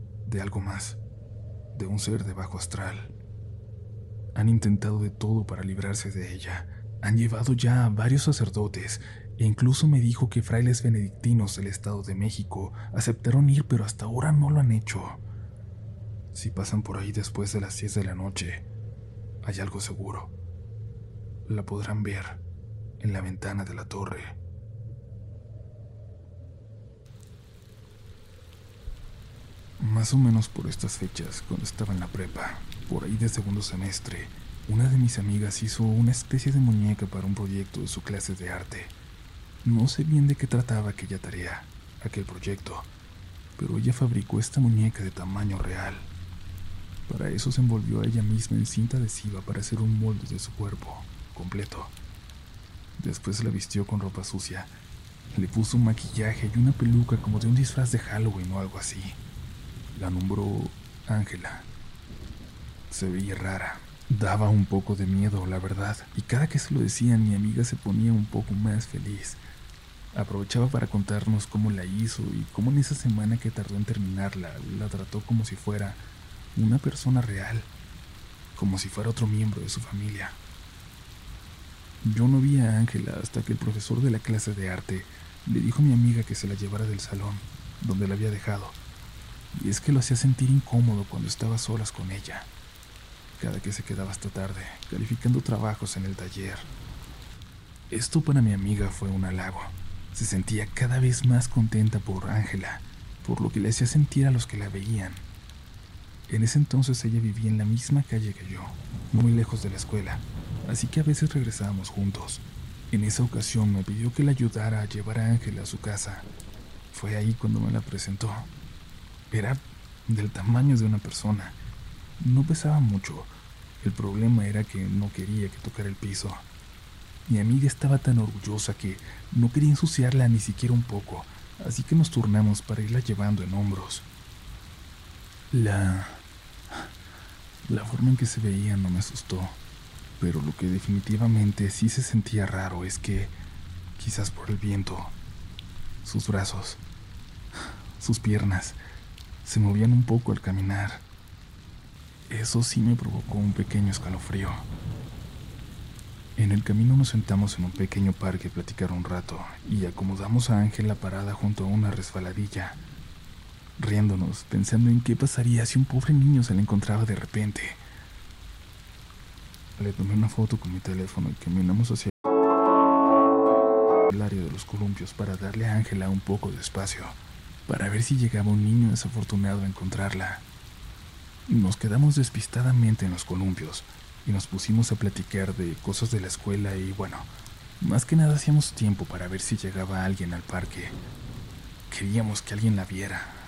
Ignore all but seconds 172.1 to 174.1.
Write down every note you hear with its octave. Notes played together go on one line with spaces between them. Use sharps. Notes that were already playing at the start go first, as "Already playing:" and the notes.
F#3 A3 C#4 E4 A4
A4
C5
C#5
F#3 A3 C#4 E4 D#5
A2 F#3 C4
A2 F#3 C4 E5
C3 F#3 C4 D#4